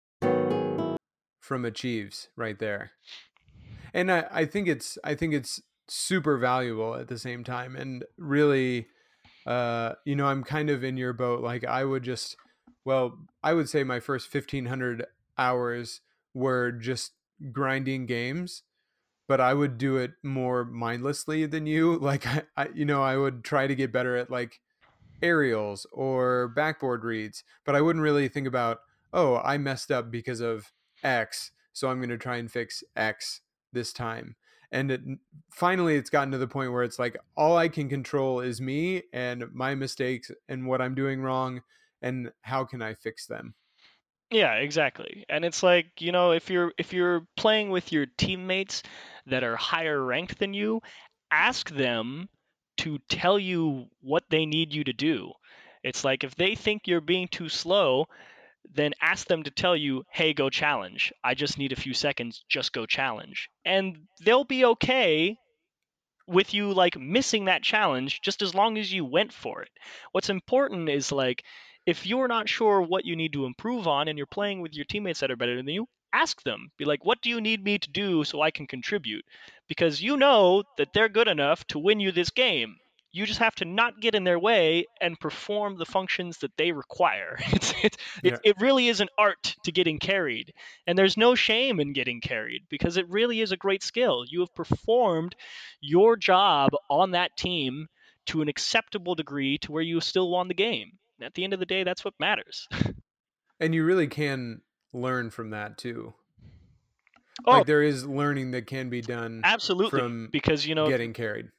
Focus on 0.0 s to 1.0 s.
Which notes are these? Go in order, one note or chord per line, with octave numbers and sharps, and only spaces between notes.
G#2 D#3 F#3 B3 F#4
G#4
E4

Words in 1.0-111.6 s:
from Achieves right there. And I, I think it's I think it's super valuable at the same time and really uh you know I'm kind of in your boat like I would just well I would say my first 1500 hours were just grinding games but i would do it more mindlessly than you. Like I, I, you know i would try to get better at like aerials or backboard reads but i wouldn't really think about oh i messed up because of x so i'm going to try and fix x this time. And it, finally it's gotten to the point where it's like all i can control is me and my mistakes and what i'm doing wrong and how can i fix them yeah, exactly. And it's like, you know, if you're if you're playing with your teammates that are higher ranked than you, ask them to tell you what they need you to do. It's like if they think you're being too slow, then ask them to tell you, "Hey, go challenge. I just need a few seconds, just go challenge." And they'll be okay with you like missing that challenge just as long as you went for it. What's important is like if you're not sure what you need to improve on and you're playing with your teammates that are better than you, ask them. Be like, what do you need me to do so I can contribute? Because you know that they're good enough to win you this game. You just have to not get in their way and perform the functions that they require. It's, it's, yeah. it, it really is an art to getting carried. And there's no shame in getting carried because it really is a great skill. You have performed your job on that team to an acceptable degree to where you still won the game at the end of the day, that's what matters. and you really can learn from that too. Oh. Like there is learning that can be done Absolutely, from because you know getting carried.